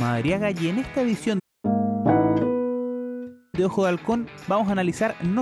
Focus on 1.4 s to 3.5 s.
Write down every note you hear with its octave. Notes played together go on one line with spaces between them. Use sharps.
G#2 A#3
A1 A2 D#4 E4 B4 F#5
B3 B4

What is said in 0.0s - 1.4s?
Madariaga y en esta edición